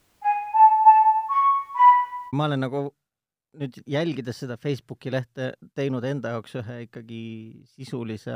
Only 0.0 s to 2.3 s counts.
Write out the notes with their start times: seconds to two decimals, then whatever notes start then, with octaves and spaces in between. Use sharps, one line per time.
0.24 G#5
0.55 A5
0.84 A5
1.30 C#6
1.75 B5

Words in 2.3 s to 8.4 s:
ma olen nagu nüüd jälgides seda Facebooki lehte teinud enda jaoks ühe ikkagi sisulise